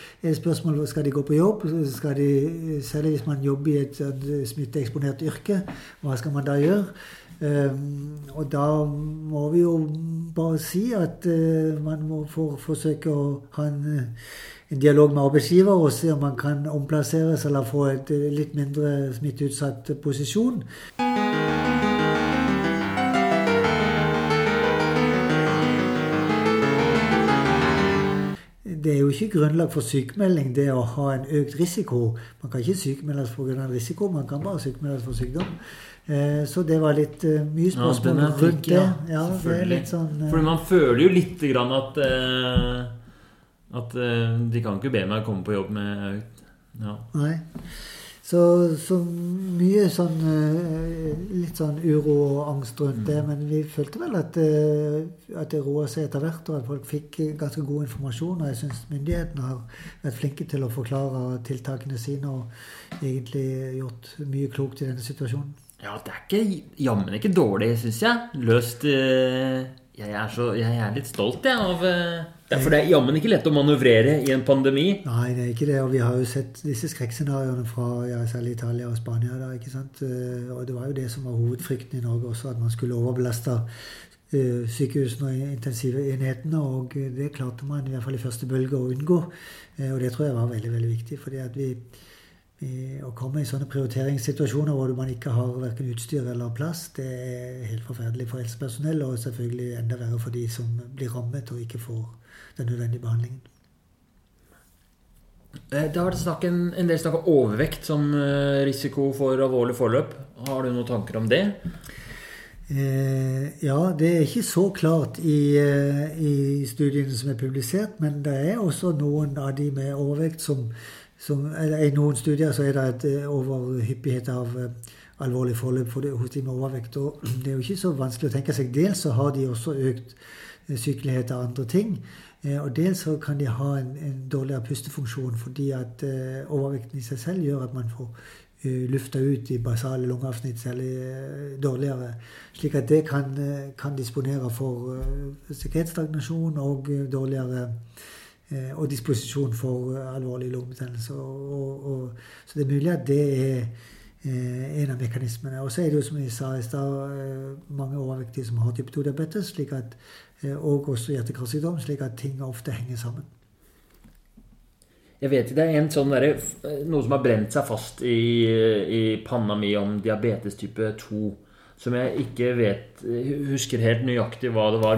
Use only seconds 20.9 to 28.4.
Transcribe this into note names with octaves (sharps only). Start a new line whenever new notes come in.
B3 G#5
G#3
D#3
D#2
B3
G#3
D#3
D#2
C4
G3
E3
G2
C4 F#5
G3 F5
E3 E5
G2 A#4
D#2 A4
G#3
D#3
D#2
D#2 A4
G#3 A#4
D#3 B4
D#2 A#4
B3 A4
F#3
D#3
G#2
B3
F#3
D#3
G#2
A3 G#4
E3 A4
C#3 A4
D#2 A#4
A3 A4
E3 G4
C#3 G#4
D#2 G4
F#2
G3
D3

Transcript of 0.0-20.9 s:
er det spørsmål skal de gå på jobb. Skal de, Særlig hvis man jobber i et smitteeksponert yrke. Hva skal man da gjøre? Um, og da må vi jo bare si at uh, man må for, forsøke å ha en en dialog med arbeidsgiver og se om man kan omplasseres eller få et eh, litt mindre smitteutsatt posisjon.